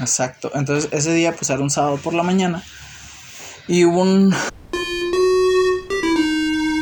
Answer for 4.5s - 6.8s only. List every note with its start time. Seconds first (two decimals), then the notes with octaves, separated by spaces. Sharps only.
4.73 F4
5.13 F#4
5.90 G4
6.03 E4
6.16 D#4